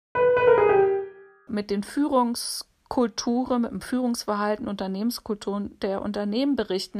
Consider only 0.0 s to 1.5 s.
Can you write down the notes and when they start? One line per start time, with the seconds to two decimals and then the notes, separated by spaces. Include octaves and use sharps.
0.15 B4
0.37 B4
0.47 A#4
0.58 G#4
0.69 G4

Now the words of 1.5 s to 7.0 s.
mit den Führungs- Kulturen, mit dem Führungsverhalten, Unternehmenskulturen der Unternehmen berichten,